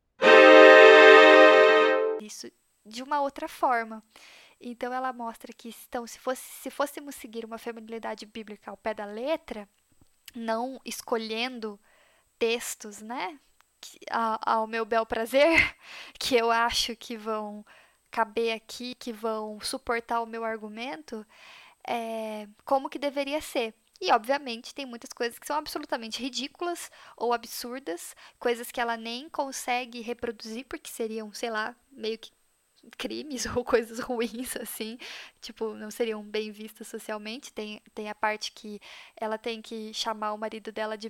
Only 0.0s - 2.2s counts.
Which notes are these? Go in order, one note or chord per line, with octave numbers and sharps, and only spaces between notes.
D#4 G4 A4 C5 D#5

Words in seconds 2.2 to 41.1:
isso de uma outra forma. Então ela mostra que então, se, fosse, se fôssemos seguir uma feminilidade bíblica ao pé da letra, não escolhendo textos, né, que, ao meu bel prazer, que eu acho que vão caber aqui, que vão suportar o meu argumento, é, como que deveria ser. E, obviamente, tem muitas coisas que são absolutamente ridículas ou absurdas, coisas que ela nem consegue reproduzir porque seriam, sei lá, meio que crimes ou coisas ruins, assim, tipo, não seriam bem vistas socialmente. Tem, tem a parte que ela tem que chamar o marido dela de